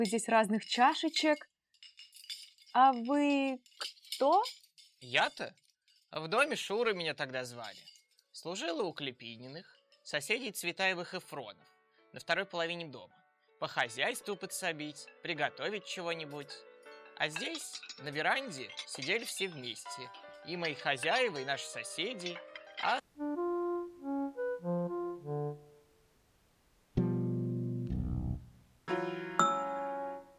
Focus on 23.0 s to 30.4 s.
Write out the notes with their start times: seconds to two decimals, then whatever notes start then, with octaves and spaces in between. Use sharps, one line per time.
23.18 D4
23.36 F4
23.99 C#4
24.38 B4
24.61 F3
24.89 F4
25.19 D3
26.97 B2 F3 G3
27.90 D#1 B1
28.88 E3 F#3 F4
29.39 C#4 E6